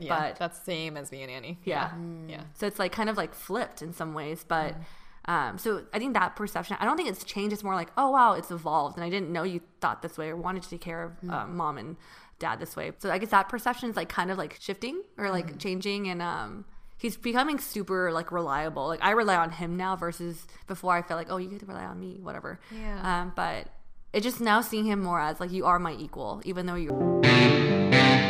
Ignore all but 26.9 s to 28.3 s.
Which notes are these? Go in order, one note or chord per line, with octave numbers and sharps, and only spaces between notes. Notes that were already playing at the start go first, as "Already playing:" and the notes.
Already playing: C3 D4
F3
B2 D3
D3
G2
C3 B4